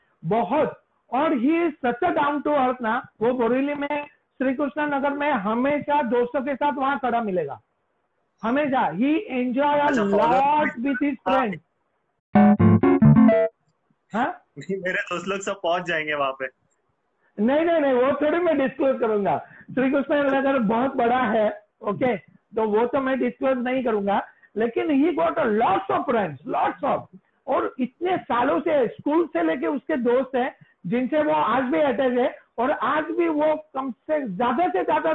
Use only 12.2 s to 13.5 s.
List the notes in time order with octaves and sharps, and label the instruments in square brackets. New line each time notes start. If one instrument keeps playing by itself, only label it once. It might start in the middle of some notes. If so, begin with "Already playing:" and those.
[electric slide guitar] G#3 D5 F#5
G#2 F3 A3
C#4 F4 F#4
D3 A3
A3 C4
A#4 E5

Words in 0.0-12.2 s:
बहुत। और he is such down to earth ना वो बोरेली में श्री कृष्ण नगर में हमेशा दोस्तों के साथ वहाँ खड़ा मिलेगा। हमेशा। He enjoy lot with his friend